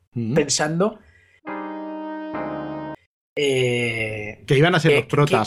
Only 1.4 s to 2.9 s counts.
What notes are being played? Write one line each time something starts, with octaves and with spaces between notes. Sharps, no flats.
G3 D4 D#4 G#4 C5
D2 D3 F3 G#3 C4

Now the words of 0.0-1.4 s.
pensando